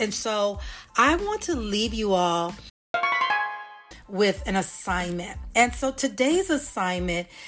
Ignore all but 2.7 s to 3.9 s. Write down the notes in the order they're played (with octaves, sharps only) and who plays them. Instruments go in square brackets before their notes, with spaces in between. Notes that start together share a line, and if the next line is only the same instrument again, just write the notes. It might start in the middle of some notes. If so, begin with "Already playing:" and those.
[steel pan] F5
C#6
B5
C6
G#5